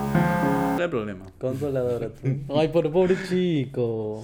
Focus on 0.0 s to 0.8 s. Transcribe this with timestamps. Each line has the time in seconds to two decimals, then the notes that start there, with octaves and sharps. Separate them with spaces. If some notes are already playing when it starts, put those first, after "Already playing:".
Already playing: C#2
0.15 F3
0.43 C#3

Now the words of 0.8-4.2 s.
hay problema. Consoladora. tú. Ay, por pobre chico.